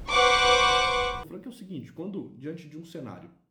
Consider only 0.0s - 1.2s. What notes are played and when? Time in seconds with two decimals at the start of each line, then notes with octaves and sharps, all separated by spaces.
0.11 B4 C5 F#5 C#6 D6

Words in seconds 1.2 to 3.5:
Frank é o seguinte: quando diante de um cenário